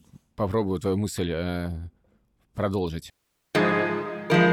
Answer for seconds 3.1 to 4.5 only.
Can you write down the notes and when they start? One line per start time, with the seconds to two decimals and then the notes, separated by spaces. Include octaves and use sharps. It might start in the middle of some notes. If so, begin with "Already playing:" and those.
3.55 G#2 F3 G#3
4.30 F3 G#3 A#4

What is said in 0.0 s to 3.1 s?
попробую твою мысль э, продолжить.